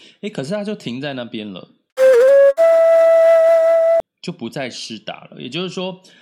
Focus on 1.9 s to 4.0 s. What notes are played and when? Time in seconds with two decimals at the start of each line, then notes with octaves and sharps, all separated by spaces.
1.99 C5
2.14 A#4
2.21 C5
2.28 C#5
2.58 E5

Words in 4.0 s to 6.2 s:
就不再施打了，也就是说。